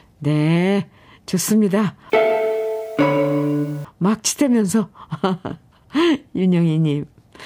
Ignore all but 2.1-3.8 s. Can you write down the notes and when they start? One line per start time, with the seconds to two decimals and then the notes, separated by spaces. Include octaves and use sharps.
2.13 A4 E5 F5
2.99 D3 C#5 B5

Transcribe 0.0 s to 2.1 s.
네, 좋습니다.